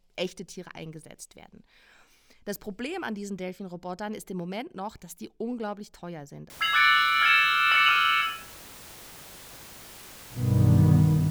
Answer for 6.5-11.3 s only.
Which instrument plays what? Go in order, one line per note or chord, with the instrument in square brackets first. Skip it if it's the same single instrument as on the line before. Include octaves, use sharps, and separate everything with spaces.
[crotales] E6 G#6 C7 F7 F#7
D6 E6 F#6 A6 C#7 D7
F7
F6 G#6 A6 C#7 E7
D6 E6 A6 C#7 F#7
E6 F6 D#7 F7 F#7
[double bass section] B1 G2 B2 D3 D#3 B3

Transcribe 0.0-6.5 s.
echte Tiere eingesetzt werden. Das Problem an diesen Delfin-Robotern ist im Moment noch, dass die unglaublich teuer sind.